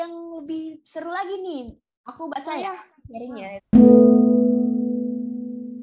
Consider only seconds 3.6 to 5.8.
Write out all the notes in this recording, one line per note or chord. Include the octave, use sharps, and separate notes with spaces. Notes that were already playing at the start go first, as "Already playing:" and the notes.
A3 B3